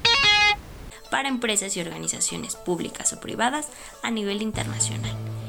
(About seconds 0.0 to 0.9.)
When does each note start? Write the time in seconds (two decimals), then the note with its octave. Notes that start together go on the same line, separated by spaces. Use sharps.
0.06 A#4
0.14 C#5
0.23 G#4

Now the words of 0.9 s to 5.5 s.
para empresas y organizaciones públicas o privadas a nivel internacional.